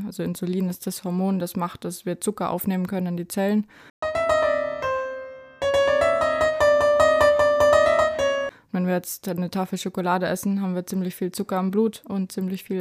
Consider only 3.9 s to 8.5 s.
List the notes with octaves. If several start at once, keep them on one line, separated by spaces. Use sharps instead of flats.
D#5
E5
D#5
D5
C5
C#5
C#5
D5
E5
D#5
D#5
D5
D5
D#5
D5
D5
D5
D#5
E5
D#5
C#5